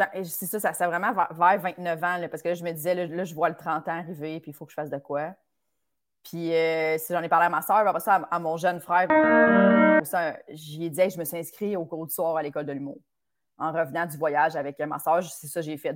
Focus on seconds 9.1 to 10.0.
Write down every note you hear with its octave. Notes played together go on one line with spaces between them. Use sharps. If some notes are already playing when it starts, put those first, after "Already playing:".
Already playing: D#4
A#3
G3
D#4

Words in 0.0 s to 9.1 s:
c'est ça, ça, c'est vraiment vers, 29 ans, là, parce que là, je me disais, là, je vois le 30 ans arriver, puis il faut que je fasse de quoi. Puis, euh, si j'en ai parlé à ma soeur, après ça, à, mon jeune frère,